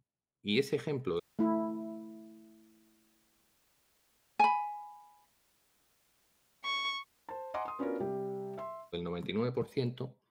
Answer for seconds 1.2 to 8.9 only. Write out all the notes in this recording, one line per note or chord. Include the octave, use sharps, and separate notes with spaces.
A3 E4
G#5 B5
C#6
C5 A5
D#5 F#5 G#5 A#5 C6 D6
C6 D#6
B3 C#4 D4 F4 F#4 A#4
C3 G3 G4
E5 C6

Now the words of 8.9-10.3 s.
del 99%